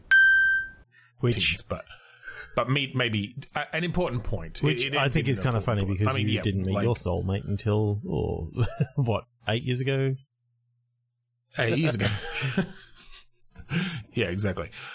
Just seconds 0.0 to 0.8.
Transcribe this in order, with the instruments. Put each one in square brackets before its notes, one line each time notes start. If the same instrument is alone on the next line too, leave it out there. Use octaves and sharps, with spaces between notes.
[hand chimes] G6